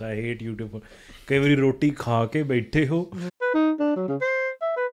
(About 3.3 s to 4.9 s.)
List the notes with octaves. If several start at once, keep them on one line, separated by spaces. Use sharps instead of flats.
B4
D#4
D4
F#3
C#3
C5
E5
B4